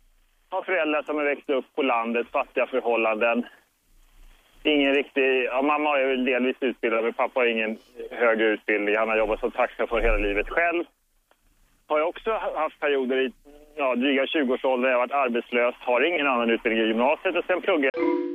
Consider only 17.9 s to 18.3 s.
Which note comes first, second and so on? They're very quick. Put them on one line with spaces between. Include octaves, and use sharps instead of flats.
B4 F4 D#4 D4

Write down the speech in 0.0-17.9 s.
har föräldrar som är växt upp på landet, fattiga förhållanden. Ingen riktig... Ja, mamma är väl delvis utbildad, men pappa har ingen högre utbildning. Han har jobbat som taxichaufför hela livet själv. har jag också haft perioder i ja, dryga 20-årsåldern där jag har varit arbetslös, har ingen annan utbildning i gymnasiet och sen pluggar